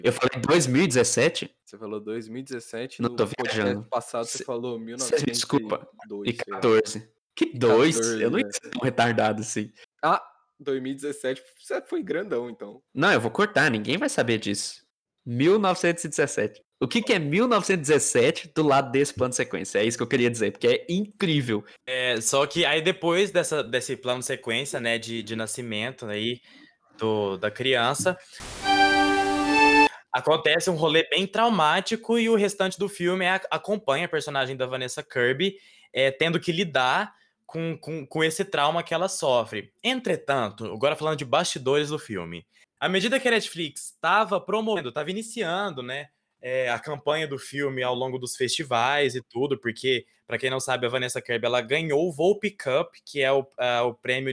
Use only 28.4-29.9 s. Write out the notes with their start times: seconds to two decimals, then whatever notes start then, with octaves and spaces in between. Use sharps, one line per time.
28.62 D4 G4 G5
29.46 D4 A4 A5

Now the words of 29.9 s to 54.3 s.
acontece um rolê bem traumático e o restante do filme é- acompanha a personagem da Vanessa Kirby é, tendo que lidar com, com, com esse trauma que ela sofre. Entretanto, agora falando de bastidores do filme, à medida que a Netflix estava promovendo, estava iniciando, né, é, a campanha do filme ao longo dos festivais e tudo, porque, para quem não sabe, a Vanessa Kirby ela ganhou o Volpe Cup, que é o, ah, o prêmio